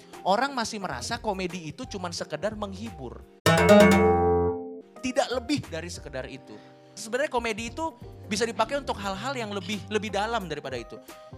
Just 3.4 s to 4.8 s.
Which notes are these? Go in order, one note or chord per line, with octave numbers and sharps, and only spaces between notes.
E3
F2
G#3
F2
F2